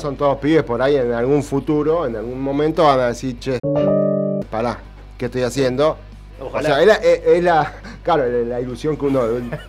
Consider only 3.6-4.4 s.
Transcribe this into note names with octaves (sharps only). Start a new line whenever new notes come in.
D3 C#5
D5
G3
D#5